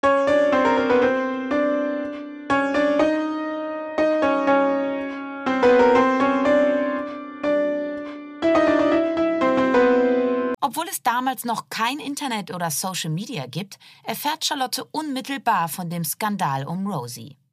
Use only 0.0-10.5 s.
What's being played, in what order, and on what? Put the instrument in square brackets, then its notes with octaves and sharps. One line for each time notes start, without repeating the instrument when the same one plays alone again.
[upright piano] C#4 C#5
D4 D5
C4 C5
A#4
A#4
B3 B4
C4 C5
D4 D5
C#4 C#5
D4 D5
D#4 D#5
D#4 D#5
C#4 C#5
C#4 C#5
C4 C5
B3 B4
A#4
C4 C5
C#4 C#5
D4 D5
D4 D5
E4 E5
D#4 D#5
D4 D5
D4 D5
E4 E5
E4 E5
C4 C5
C4 C5
B3 B4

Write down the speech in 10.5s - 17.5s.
Obwohl es damals noch kein Internet oder Social Media gibt, erfährt Charlotte unmittelbar von dem Skandal Skandal um Rosie.